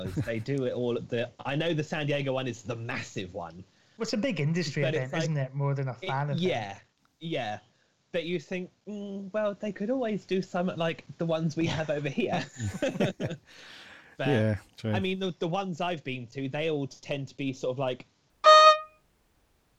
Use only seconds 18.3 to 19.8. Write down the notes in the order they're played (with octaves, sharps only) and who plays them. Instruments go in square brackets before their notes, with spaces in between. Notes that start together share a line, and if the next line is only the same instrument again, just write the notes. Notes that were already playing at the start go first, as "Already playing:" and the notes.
[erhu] D#5